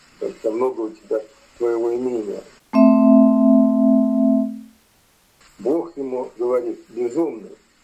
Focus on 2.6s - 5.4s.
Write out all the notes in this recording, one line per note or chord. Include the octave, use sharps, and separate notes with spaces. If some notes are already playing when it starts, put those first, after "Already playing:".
A3 C4 E5